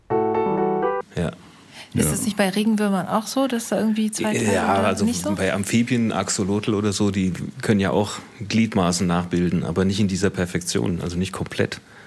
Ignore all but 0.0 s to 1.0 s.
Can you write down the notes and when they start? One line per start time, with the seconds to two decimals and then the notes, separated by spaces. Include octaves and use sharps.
0.10 A2 F#4 A4
0.34 F#4 A4
0.46 E3 G3
0.57 F#4 A4
0.82 G4 B4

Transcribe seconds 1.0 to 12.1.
Ja. Ist es nicht bei Regenwürmern auch so, dass da irgendwie zwei Teile Ja, also nicht so? bei Amphibien, Axolotl oder so, die können ja auch Gliedmaßen nachbilden, aber nicht in dieser Perfektion, also nicht komplett.